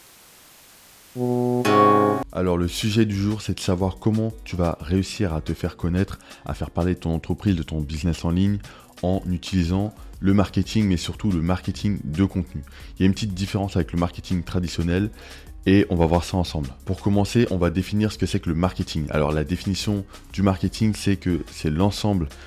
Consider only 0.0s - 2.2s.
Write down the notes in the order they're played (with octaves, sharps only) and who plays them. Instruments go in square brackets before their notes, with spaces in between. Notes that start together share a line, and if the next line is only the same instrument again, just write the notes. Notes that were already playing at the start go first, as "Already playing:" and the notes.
[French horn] B2
[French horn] G#2 [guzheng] C3 C#4 F#4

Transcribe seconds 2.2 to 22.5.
Alors, le sujet du jour, c'est de savoir comment tu vas réussir à te faire connaître, à faire parler de ton entreprise, de ton business en ligne en utilisant le marketing, mais surtout le marketing de contenu. Il y a une petite différence avec le marketing traditionnel et on va voir ça ensemble. Pour commencer, on va définir ce que c'est que le marketing. Alors la définition du marketing, c'est que c'est l'ensemble